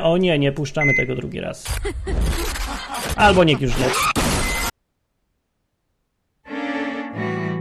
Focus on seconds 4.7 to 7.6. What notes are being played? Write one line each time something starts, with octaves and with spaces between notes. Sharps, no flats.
A#3 C#4 D4 A4
A2 E3 G3 F#4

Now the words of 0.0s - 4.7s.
o nie, nie puszczamy tego drugi raz. Albo niech już leci.